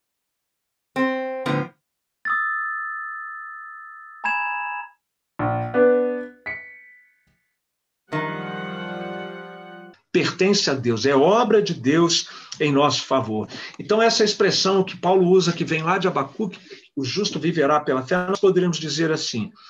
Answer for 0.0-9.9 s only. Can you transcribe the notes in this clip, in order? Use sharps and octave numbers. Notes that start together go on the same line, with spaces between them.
C4
A2 D3 F3 B3
D#6 E6 A6
G#5 A#5 B5 G#6 E7 F7
A#1
B3 D4 B4
B6 C#7
F#2 D#3 F3 G3 F#5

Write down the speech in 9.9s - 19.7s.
pertence a Deus, é obra de Deus em nosso favor. Então, essa expressão que Paulo usa, que vem lá de Abacuque, o justo viverá pela fé, nós poderíamos dizer assim: